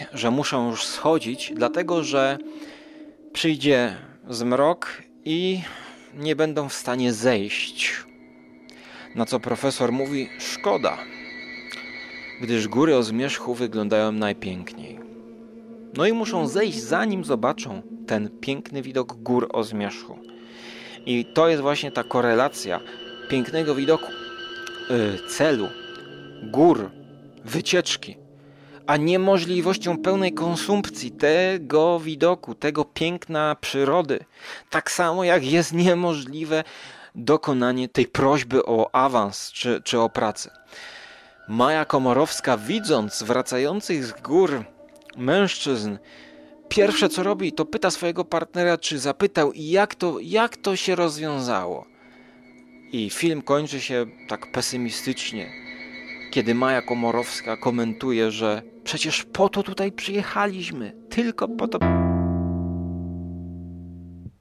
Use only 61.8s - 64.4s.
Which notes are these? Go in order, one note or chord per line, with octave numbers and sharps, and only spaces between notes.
F2 E4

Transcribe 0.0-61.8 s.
że muszą już schodzić, dlatego że przyjdzie zmrok i nie będą w stanie zejść. Na co profesor mówi: Szkoda, gdyż góry o zmierzchu wyglądają najpiękniej. No i muszą zejść, zanim zobaczą ten piękny widok gór o zmierzchu. I to jest właśnie ta korelacja pięknego widoku, yy, celu, gór, wycieczki, a niemożliwością pełnej konsumpcji tego widoku, tego piękna przyrody. Tak samo jak jest niemożliwe dokonanie tej prośby o awans czy, czy o pracę. Maja Komorowska, widząc wracających z gór mężczyzn, pierwsze co robi, to pyta swojego partnera, czy zapytał, jak to, jak to się rozwiązało. I film kończy się tak pesymistycznie, kiedy Maja Komorowska komentuje, że przecież po to tutaj przyjechaliśmy, tylko po to